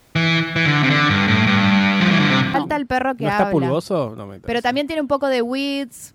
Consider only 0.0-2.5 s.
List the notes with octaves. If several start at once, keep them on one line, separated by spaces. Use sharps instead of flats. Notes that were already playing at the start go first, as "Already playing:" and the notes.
E3
E3
D3
C3
D3
G2
A2
G2
F3
E3
D3
C3